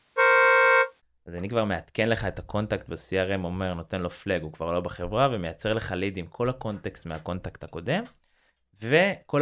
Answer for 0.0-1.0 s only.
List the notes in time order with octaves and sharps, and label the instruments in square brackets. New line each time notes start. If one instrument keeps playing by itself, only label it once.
[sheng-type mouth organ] A#4 C5 C#6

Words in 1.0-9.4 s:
אז אני כבר מעדכן לך את ה contact ב-CRM, אומר, נותן לו flag, הוא כבר לא בחברה, ומייצר לך lead עם כל הקונטקסט מה contact הקודם, וכל